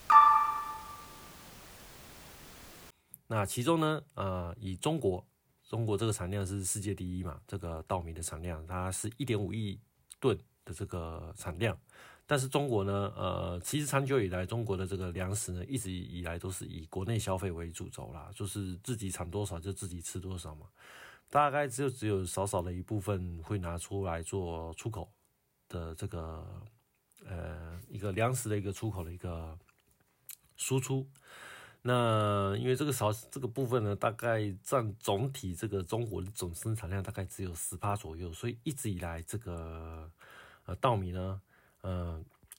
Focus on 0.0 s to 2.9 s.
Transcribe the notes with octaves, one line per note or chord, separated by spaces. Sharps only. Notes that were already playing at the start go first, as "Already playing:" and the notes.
A5 D6